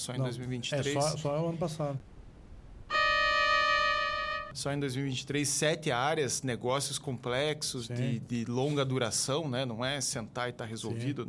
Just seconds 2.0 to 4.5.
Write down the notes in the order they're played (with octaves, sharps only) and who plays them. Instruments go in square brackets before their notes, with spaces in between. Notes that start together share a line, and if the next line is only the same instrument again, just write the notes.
[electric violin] D5 D#5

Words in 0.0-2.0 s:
Só em Não, 2023. É, só, só o ano passado.